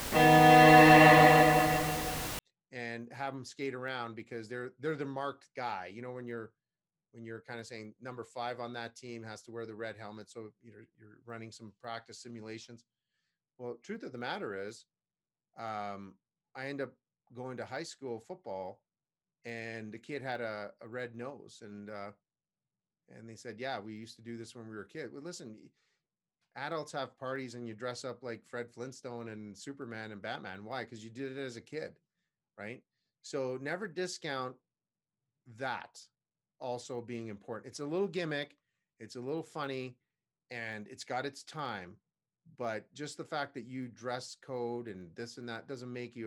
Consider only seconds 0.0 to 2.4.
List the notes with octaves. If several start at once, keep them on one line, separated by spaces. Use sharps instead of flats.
D#3 B3